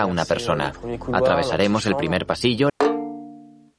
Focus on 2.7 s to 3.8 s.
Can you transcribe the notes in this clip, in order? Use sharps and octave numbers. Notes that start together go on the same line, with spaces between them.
D3 G3 A#3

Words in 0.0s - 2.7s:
una persona. Atravesaremos el primer pasillo,